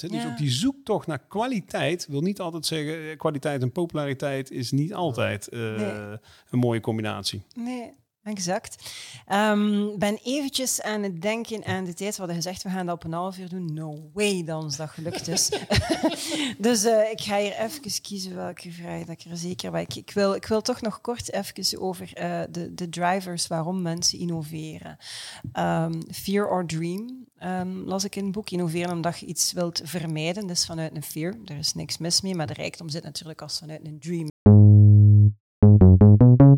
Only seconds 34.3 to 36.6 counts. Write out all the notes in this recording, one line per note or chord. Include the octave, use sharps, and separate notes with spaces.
G#2
G#2
F#2
G#2
B2
C#3